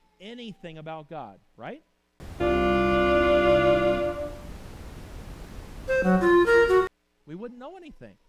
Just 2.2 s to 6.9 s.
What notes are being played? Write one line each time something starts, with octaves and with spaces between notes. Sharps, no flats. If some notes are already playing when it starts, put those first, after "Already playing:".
C2 D4 F4
C5
F#3
F4
A#4
F#4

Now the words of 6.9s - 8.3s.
We wouldn't know anything.